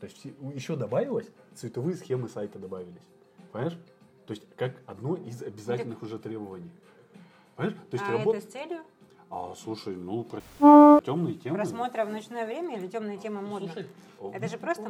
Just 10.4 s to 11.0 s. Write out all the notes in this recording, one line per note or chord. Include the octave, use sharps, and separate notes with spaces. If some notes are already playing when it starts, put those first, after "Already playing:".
D4